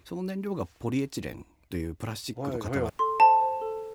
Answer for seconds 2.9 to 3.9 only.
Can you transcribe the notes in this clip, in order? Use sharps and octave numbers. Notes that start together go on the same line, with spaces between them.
A4 C6
C5 A5
C5
A4